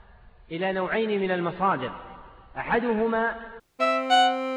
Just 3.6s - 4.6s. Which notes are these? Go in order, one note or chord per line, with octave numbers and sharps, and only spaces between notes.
C4 E5
F#5